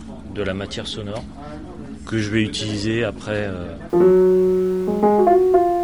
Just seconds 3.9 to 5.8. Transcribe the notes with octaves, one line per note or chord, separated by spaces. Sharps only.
F3
F#3
G#3
G#3
F#4
F4
F#4
F4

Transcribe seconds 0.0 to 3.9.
de la matière sonore que je vais utiliser après,